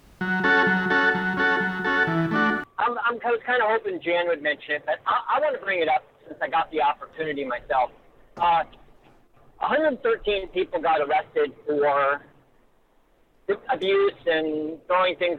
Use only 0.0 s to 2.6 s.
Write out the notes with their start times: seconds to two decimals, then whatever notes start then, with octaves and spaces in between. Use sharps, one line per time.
0.21 F#3
0.44 C#4 F#4 A4
0.67 F#3
0.90 C#4 F#4 A4
1.15 F#3
1.37 C#4 F#4 A4
1.60 F#3
1.84 C#4 F#4 A4
2.07 E3
2.31 A3 D4 F#4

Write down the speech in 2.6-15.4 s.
I'm, I'm I was kind of hoping Jan would mention it, but I, I want to bring it up since I got the opportunity myself. Uh, 113 people got arrested for abuse and throwing things